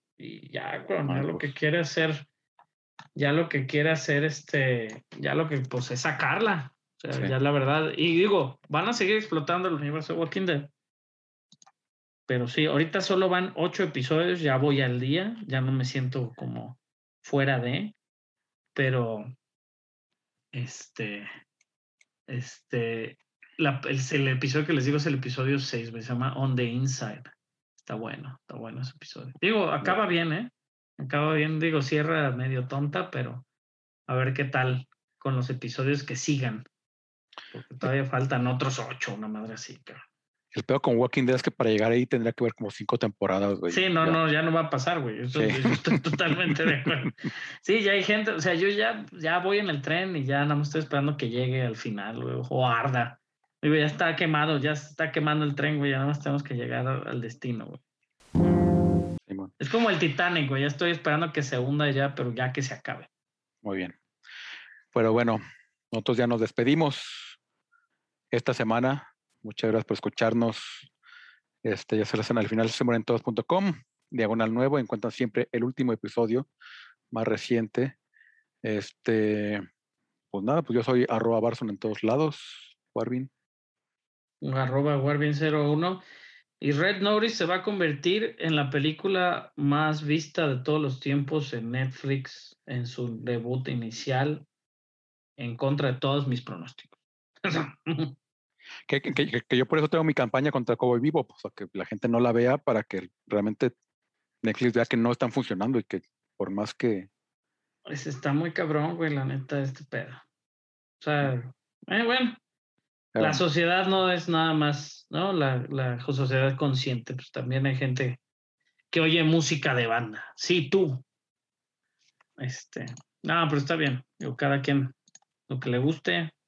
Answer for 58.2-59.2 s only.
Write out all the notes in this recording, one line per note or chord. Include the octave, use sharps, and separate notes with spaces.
E2 G2 F3